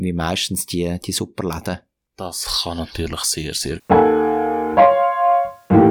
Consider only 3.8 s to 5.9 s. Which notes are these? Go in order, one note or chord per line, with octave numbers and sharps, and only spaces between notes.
D#2 A4 F#5 G#5
C#5 F5 C6
D#2 A2 E3 G4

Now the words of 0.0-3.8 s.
wie meistens die, die Superläden. Das kann natürlich sehr, sehr